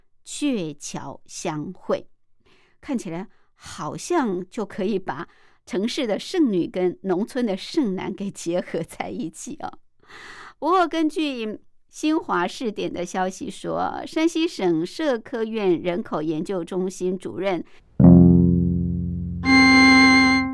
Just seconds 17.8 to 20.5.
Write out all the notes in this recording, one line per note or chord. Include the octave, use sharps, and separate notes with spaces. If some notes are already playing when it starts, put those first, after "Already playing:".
C2 F2
C4 C7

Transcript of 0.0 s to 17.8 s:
鹊桥相会，看起来好像就可以把。城市的剩女跟农村的剩男给结合在一起啊！不过，根据新华视点的消息说，山西省社科院人口研究中心主任